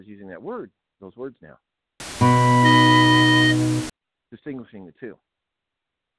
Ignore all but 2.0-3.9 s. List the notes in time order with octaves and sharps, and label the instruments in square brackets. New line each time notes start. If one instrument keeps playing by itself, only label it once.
[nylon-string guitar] B2 [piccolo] B5
[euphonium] D#4 [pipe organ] D#5